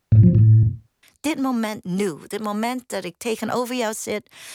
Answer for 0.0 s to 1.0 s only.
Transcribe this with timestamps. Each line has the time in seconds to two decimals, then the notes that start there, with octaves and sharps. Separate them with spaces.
0.12 A2
0.23 F3
0.35 A2